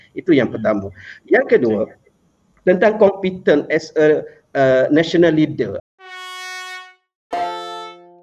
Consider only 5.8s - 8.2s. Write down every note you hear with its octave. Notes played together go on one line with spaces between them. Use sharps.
F#4
F3 A4 F5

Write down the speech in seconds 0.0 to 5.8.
Itu yang pertama. Yang kedua, tentang competent as a uh, national leader.